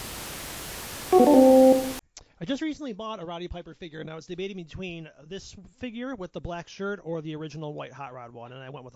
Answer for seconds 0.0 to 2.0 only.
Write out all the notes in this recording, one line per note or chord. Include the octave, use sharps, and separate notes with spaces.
F#4
B3
D4
C4